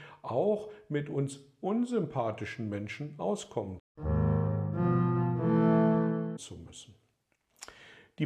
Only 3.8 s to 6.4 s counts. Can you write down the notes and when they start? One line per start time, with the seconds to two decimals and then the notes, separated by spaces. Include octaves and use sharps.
4.01 D#2 G#2
4.75 B2 F3
5.38 E3 A3